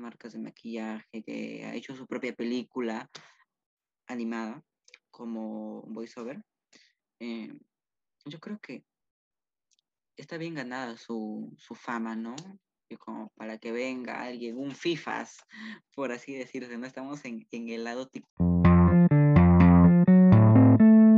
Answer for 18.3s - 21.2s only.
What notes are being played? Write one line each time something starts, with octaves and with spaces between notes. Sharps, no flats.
F2
F2
F3
D3
F2
F2
F3
F#3
A2
C4
A3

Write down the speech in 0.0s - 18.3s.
marcas de maquillaje, que ha hecho su propia película animada como voiceover. Eh, yo creo que está bien ganada su, su fama, ¿no? Y como para que venga alguien, un FIFAs, por así decirse, no estamos en, en el lado,